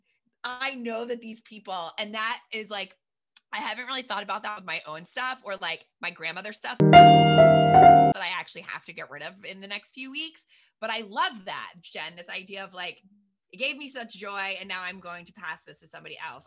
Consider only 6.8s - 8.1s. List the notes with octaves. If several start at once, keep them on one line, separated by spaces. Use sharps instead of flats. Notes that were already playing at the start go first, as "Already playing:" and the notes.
Already playing: D#3 G3
F5
E5
F#5
F5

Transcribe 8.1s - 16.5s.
that I actually have to get rid of in the next few weeks. But I love that, Jen, this idea of like, it gave me such joy and now I'm going to pass this to somebody else.